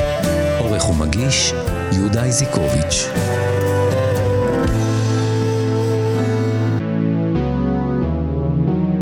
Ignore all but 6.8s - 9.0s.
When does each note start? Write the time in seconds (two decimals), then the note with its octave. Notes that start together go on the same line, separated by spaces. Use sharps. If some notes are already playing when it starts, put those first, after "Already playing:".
Already playing: A2 E3 A3 C#4
7.35 C#2 C#3 F#3 B3
8.01 D#2 C#3 E3
8.67 E2 D#3 F#3